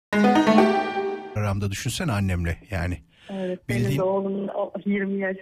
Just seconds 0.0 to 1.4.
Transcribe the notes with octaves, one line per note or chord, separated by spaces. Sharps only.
G#3
B3
D#4
A3
G4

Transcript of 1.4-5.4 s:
aramda düşünsene annemle yani. Evet, Bildiğin- benim de oğlumun o- 20 yaş